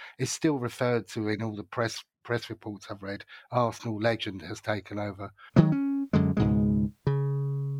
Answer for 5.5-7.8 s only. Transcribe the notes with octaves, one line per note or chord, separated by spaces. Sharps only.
D#3 F#3 G#3
C#4
F#2 D3 G#3
C#2 G#2 B2 G#3
C#3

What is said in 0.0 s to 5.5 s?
is still referred to in all the press press reports I've read, Arsenal legend has taken over